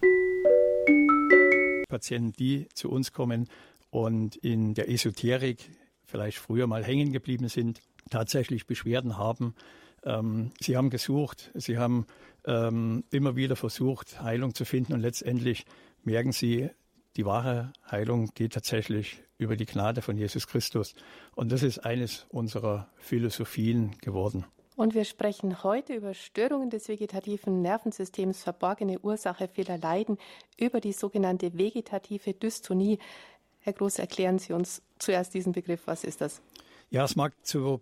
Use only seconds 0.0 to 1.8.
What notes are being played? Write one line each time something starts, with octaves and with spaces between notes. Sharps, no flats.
F#4 B6
B4 D5
D4 C#7
E6
F#4 C#5 B6
C#7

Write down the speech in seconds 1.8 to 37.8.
Patienten, die zu uns kommen, und in der Esoterik vielleicht früher mal hängen geblieben sind, tatsächlich Beschwerden haben. Ähm, sie haben gesucht, sie haben ähm, immer wieder versucht, Heilung zu finden und letztendlich merken sie, die wahre Heilung geht tatsächlich über die Gnade von Jesus Christus. Und das ist eines unserer Philosophien geworden. Und wir sprechen heute über Störungen des vegetativen Nervensystems, verborgene Ursache vieler Leiden, über die sogenannte vegetative Dystonie. Herr Groß, erklären Sie uns zuerst diesen Begriff. Was ist das? Ja, es mag zu